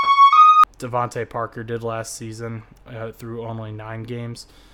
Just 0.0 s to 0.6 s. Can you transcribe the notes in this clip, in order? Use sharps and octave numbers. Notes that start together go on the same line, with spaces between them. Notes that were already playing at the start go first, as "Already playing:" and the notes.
Already playing: C#6
D#6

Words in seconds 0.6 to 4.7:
DeVante Parker did last season uh, through only nine games.